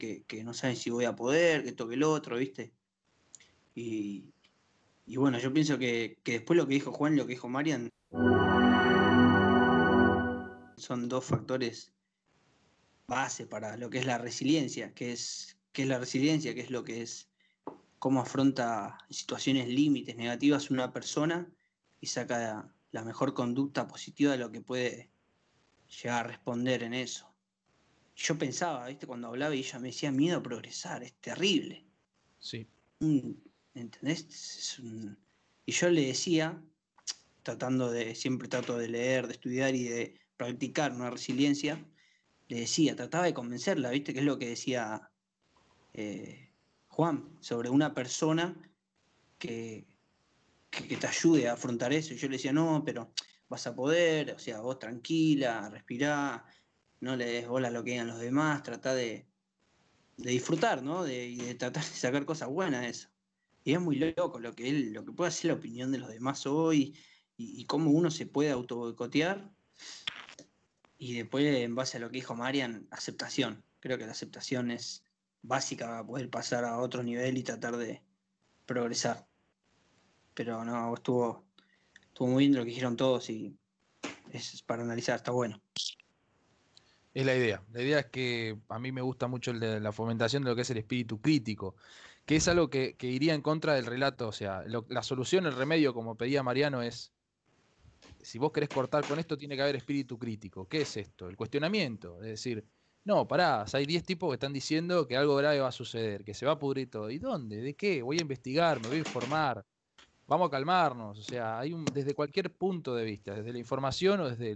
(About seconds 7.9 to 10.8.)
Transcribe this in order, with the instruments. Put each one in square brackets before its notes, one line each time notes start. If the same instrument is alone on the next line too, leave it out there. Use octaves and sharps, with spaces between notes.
[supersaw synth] E2 G2 B3 F#4 F#6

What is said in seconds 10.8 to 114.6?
son dos factores base para lo que es la resiliencia, que es, que es la resiliencia, que es lo que es cómo afronta situaciones límites negativas una persona y saca la mejor conducta positiva de lo que puede llegar a responder en eso. Yo pensaba, ¿viste? Cuando hablaba y ella me decía miedo a progresar, es terrible. Sí. ¿Entendés? Y yo le decía, tratando de, siempre trato de leer, de estudiar y de practicar una resiliencia, le decía, trataba de convencerla, ¿viste? Que es lo que decía eh, Juan, sobre una persona que, que, te ayude a afrontar eso. Y yo le decía, no, pero vas a poder, o sea, vos tranquila, respirá, no le des bola a lo que digan los demás, trata de, disfrutar, ¿no? De, y de tratar de sacar cosas buenas de eso. Y es muy loco lo que él, lo que puede hacer la opinión de los demás hoy y, cómo uno se puede auto boicotear Y después, en base a lo que dijo Marian, aceptación. Creo que la aceptación es básica para poder pasar a otro nivel y tratar de progresar. Pero no, estuvo, estuvo muy bien lo que dijeron todos y es para analizar, está bueno. Es la idea. La idea es que a mí me gusta mucho la fomentación de lo que es el espíritu crítico, que es algo que, iría en contra del relato. O sea, la solución, el remedio, como pedía Mariano, es, si vos querés cortar con esto, tiene que haber espíritu crítico. ¿Qué es esto? El cuestionamiento. Es decir, no, pará, hay 10 tipos que están diciendo que algo grave va a suceder, que se va a pudrir todo. ¿Y dónde? ¿De qué? Voy a investigar, me voy a informar. Vamos a calmarnos. O sea, hay un, desde cualquier punto de vista, desde la información o desde